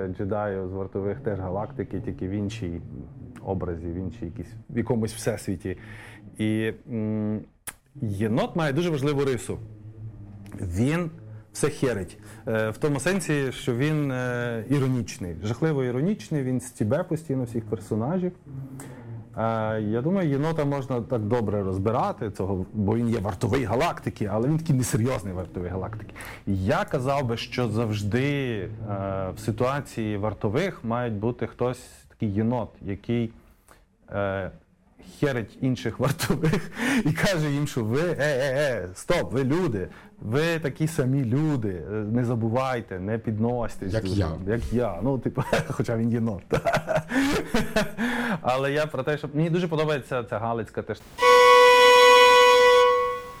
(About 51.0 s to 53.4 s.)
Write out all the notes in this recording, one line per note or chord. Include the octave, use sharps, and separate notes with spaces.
B4 C#6